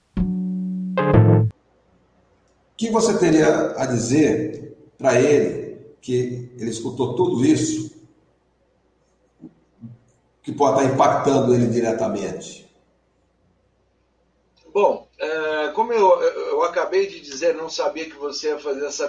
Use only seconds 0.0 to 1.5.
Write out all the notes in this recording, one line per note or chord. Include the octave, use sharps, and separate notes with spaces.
F#3 D4
D3 G#4 C5
A2 D#3 F3 A4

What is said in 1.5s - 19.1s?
que você teria a dizer para ele que ele escutou tudo isso, que pode estar impactando ele diretamente? Bom, é, como eu, eu acabei de dizer, não sabia que você ia fazer essa